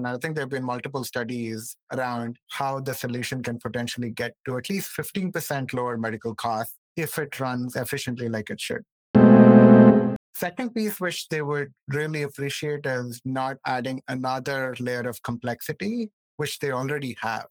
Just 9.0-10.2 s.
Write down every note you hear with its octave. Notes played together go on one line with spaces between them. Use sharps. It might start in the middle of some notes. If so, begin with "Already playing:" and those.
B2 G#3 A3 C4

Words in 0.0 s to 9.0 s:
I think there have been multiple studies around how the solution can potentially get to at least 15% lower medical costs if it runs efficiently like it should.